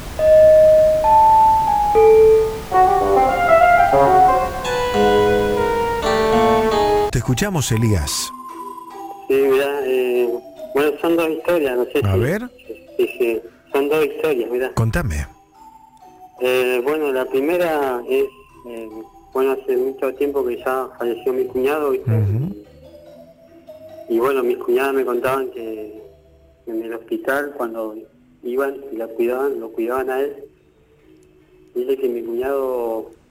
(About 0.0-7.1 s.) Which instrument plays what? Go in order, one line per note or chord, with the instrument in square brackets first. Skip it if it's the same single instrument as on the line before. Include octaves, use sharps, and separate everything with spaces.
[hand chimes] D#5
A5
G#5
A4
[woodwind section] F#4
G4
G2
C4
F5
E5
F5
G5
C#3
F#4
C5
[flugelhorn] B4 [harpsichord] G#5 A5
[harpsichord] G#2
[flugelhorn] A#4
[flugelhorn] A3 [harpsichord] D4 G4
[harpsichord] A#2
[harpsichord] D#4 [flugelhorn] G#4